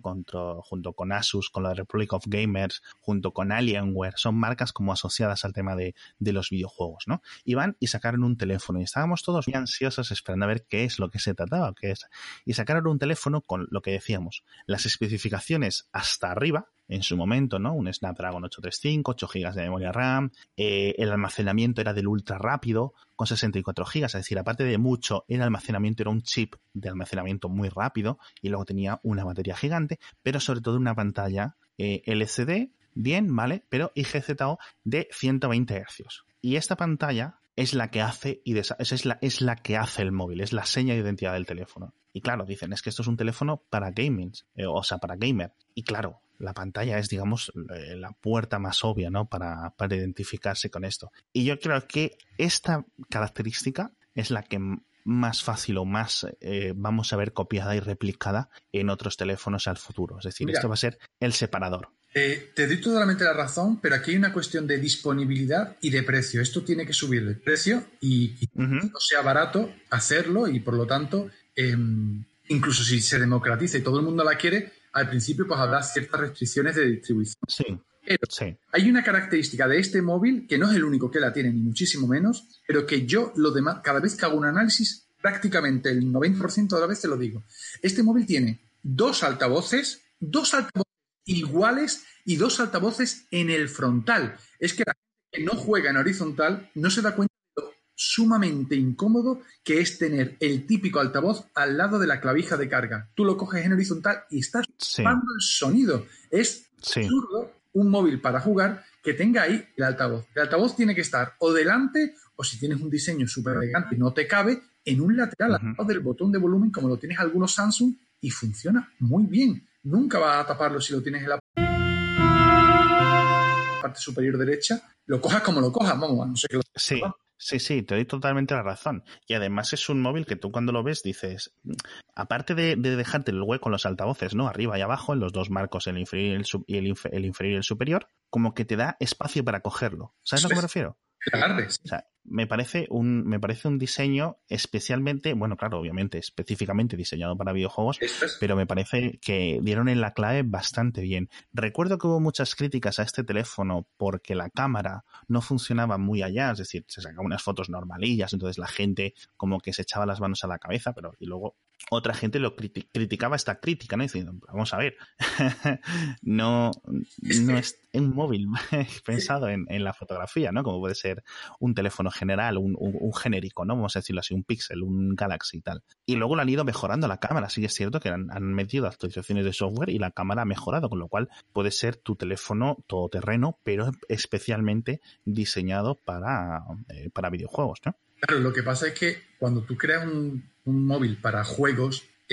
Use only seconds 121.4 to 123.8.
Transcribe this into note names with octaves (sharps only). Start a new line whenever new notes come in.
B1 F2 F4
A#1 D#2 B2 E4 E6
C3 C5